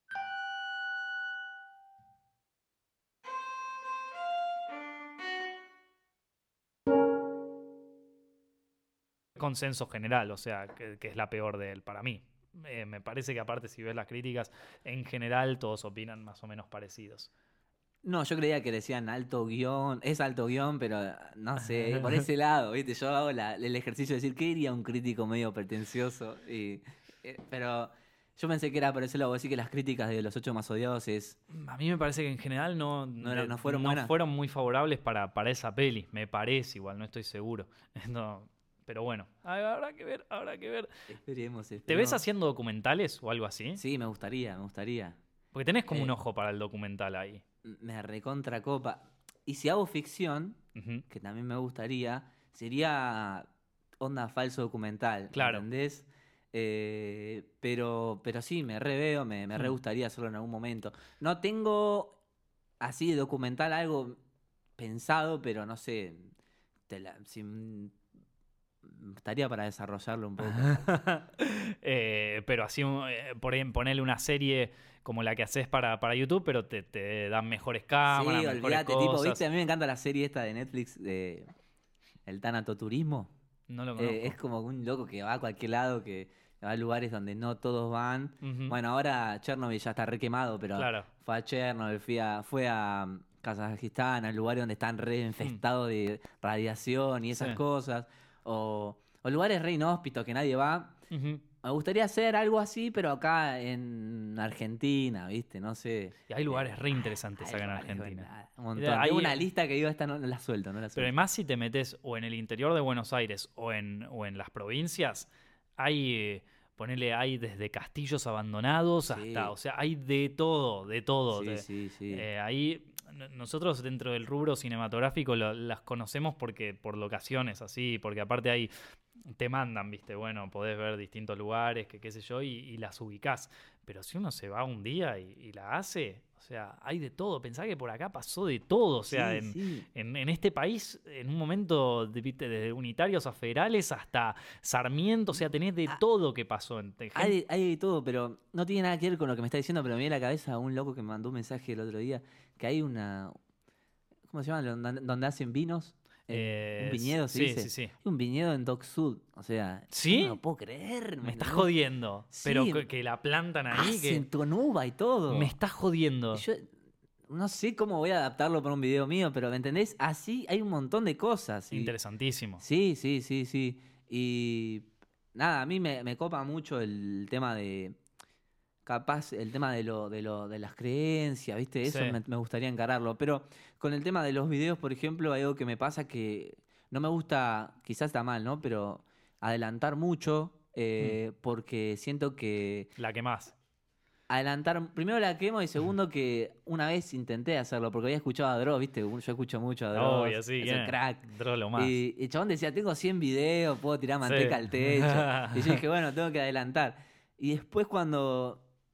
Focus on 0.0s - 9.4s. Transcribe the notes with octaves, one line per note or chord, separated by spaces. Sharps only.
G5 F#6 G6
C5
C5
F5
D4
F#4
C#4 A#4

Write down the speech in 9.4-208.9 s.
consenso general, o sea, que, que es la peor de él para mí. Eh, me parece que aparte si ves las críticas, en general todos opinan más o menos parecidos. No, yo creía que decían alto guion, es alto guion, pero no sé, por ese lado, ¿viste? Yo hago la- el ejercicio de decir, ¿qué diría un crítico medio pretencioso? Y, eh, pero yo pensé que era por ese lado, así que las críticas de los ocho más odiados es... A mí me parece que en general no, No era- no fueron buenas. fueron muy favorables para, para esa peli, me parece igual, no estoy seguro. No, pero bueno, habrá que ver, habrá que ver. Esperemos, ¿Te ves haciendo documentales o algo así? Sí, me gustaría, me gustaría. Porque tenés como un Eh. ojo para el documental ahí. Me recontra copa. Y si hago ficción, que también me gustaría, sería onda falso documental. Claro. ¿Entendés? Eh, pero, pero sí, me re veo, me, me re Hmm. gustaría hacerlo en algún momento. No tengo así de documental algo pensado, pero no sé. te la- si- mm, estaría para desarrollarlo un poco. Eh, pero así, eh, por ejemplo, ponerle una serie como la que haces para, para YouTube, pero te, te dan mejores cámaras, sí, mejores olvídate, cosas. tipo, ¿viste? A mí me encanta la serie esta de Netflix de El Tanatoturismo. No lo conozco. Eh, es como un loco que va a cualquier lado, que va a lugares donde no todos van. Bueno, ahora Chernobyl ya está re quemado, pero Claro. fue a Chernobyl, fue a, fue a Kazajistán, a lugares donde están re infestados de radiación y esas Sí. cosas. O, o lugares re inhóspitos que nadie va. Me gustaría hacer algo así, pero acá en Argentina, ¿viste? No sé. Y hay lugares re interesantes Hay acá en Argentina. Un montón. Hay- Tengo una lista que digo, esta no, la suelto, no la Pero suelto. además si te metes o en el interior de Buenos Aires o en, o en las provincias, hay, eh, ponele, hay desde castillos abandonados Sí. hasta, o sea, hay de todo, de todo. Sí, de- sí, sí. Eh, ahí nosotros dentro del rubro cinematográfico lo- las conocemos porque por locaciones así, porque aparte hay te mandan, viste, bueno, podés ver distintos lugares, que qué sé yo, y, y las ubicás. Pero si uno se va un día y, y la hace, o sea, hay de todo. Pensá que por acá pasó de todo, o sea, Sí, en, sí. en, en este país, en un momento, viste, desde unitarios a federales hasta Sarmiento, o sea, tenés de Ah. todo que pasó. en- de Hay, hay de todo, pero no tiene nada que ver con lo que me está diciendo, pero me viene a la cabeza un loco que me mandó un mensaje el otro día, que hay una... ¿Cómo se llama? Donde hacen vinos. Eh, Eh, un viñedo, se sí, dice. sí, sí. Un viñedo en Dock Sud, o sea... ¿Sí? No puedo creer. Me estás entendés? jodiendo. Pero que, que la plantan ahí, Hacen que con uva y todo. me estás jodiendo. Yo no sé cómo voy a adaptarlo para un video mío, pero ¿me entendés? Así hay un montón de cosas. y- Interesantísimo. Sí, sí, sí, sí. Y nada, a mí me, me copa mucho el tema de. Capaz, el tema de lo, de lo, de las creencias, ¿viste? Eso Sí. me, me gustaría encararlo. Pero con el tema de los videos, por ejemplo, hay algo que me pasa que no me gusta, quizás está mal, ¿no? Pero adelantar mucho, eh, Mm. porque siento que La que más. adelantar, primero la quemo y segundo que una vez intenté hacerlo, porque había escuchado a Dross, ¿viste? Yo escucho mucho a Dross, Obvio, sí. es ¿quién un es? crack. Dross lo más. Y el chabón decía, tengo 100 videos, puedo tirar manteca al techo. y yo dije, bueno, tengo que adelantar. Y después cuando